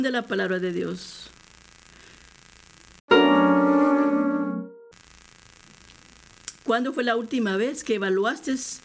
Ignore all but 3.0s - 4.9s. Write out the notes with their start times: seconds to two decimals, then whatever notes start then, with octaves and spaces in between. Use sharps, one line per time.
3.11 F#3 A3 B3 C#4 D4 A#4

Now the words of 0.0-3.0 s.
de la palabra de Dios?